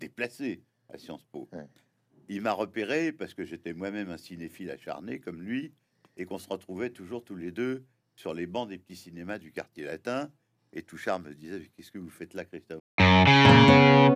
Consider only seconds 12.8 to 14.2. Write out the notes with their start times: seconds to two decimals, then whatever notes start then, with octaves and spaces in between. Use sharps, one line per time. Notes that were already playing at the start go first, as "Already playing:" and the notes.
13.00 F#2
13.27 C#3
13.45 A#2 A#3
13.68 B3 C#4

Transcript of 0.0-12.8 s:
déplacée à Sciences Po. Il m'a repéré parce que j'étais moi-même un cinéphile acharné comme lui et qu'on se retrouvait toujours tous les deux sur les bancs des petits cinémas du quartier latin. Et Touchard me disait Qu'est-ce que vous faites là, Christophe?